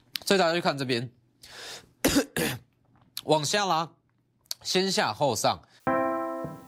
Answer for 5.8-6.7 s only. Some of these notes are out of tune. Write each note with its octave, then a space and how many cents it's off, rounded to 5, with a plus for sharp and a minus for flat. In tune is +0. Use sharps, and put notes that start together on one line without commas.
C4 +10 E4 +10 G5 +0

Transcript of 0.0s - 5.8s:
所以大家去看这边，往下拉，先下后上，